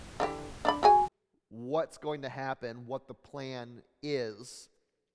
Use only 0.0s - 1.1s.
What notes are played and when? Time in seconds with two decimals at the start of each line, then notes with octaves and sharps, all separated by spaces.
0.20 D3 E3 G4
0.65 D4 D5 B5
0.83 F#4 G#4 G#5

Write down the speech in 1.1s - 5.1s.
what's going to happen, what the plan is,